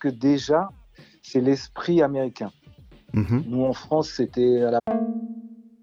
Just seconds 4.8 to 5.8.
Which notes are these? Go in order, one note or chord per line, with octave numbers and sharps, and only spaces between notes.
A3 A#3